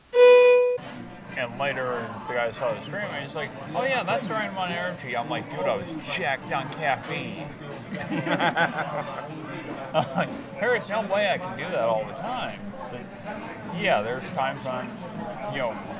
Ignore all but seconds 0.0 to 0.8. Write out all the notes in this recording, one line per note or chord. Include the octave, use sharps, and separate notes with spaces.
B4